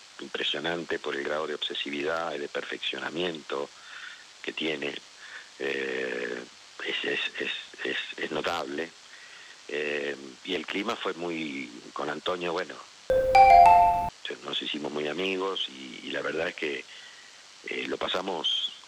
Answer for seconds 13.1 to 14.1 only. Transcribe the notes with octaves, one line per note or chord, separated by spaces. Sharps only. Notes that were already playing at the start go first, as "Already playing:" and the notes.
Already playing: C5
G5
F5
A5